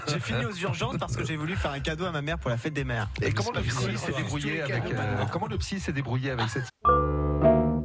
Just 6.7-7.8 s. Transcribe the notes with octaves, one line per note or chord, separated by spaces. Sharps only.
D2 A3 B4 D6
D#3 A#3 F#4 E5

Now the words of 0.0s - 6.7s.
J'ai fini aux urgences parce que j'ai voulu faire un cadeau à ma mère pour la fête des mères. Et comment le psy s'est débrouillé avec euh, comment le psy s'est débrouillé avec cette